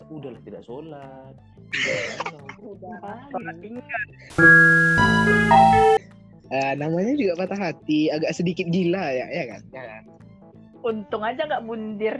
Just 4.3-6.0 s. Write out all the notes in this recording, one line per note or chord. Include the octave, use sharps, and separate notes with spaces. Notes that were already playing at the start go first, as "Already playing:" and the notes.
E3 F6 G#6
A1 B5
G#4
E5 G5 A#5
A4